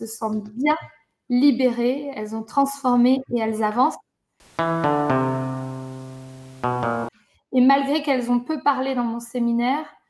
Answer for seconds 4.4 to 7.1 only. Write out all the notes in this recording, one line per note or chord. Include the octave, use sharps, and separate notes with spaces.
E3
D3
C3
B2
A#2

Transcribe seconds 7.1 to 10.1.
Et malgré qu'elles ont peu parlé dans mon séminaire,